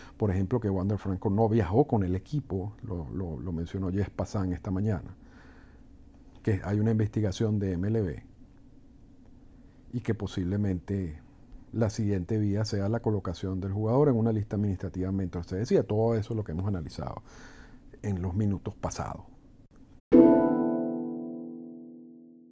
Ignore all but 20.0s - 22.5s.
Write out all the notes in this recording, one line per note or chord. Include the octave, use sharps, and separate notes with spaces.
B3 C4 D4 E4 A4 B4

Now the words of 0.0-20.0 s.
por ejemplo, que Wander Franco no viajó con el equipo, lo, mencionó Jess Passan esta mañana, que hay una investigación de MLB y que posiblemente la siguiente vía sea la colocación del jugador en una lista administrativa mientras se decía. Todo eso es lo que hemos analizado en los minutos pasados.